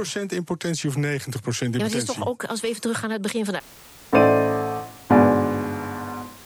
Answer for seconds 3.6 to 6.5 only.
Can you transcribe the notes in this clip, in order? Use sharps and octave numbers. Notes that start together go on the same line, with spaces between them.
A1 A3 D#4 C5 D5 D#7
G1 G#2 B2 D5 G#5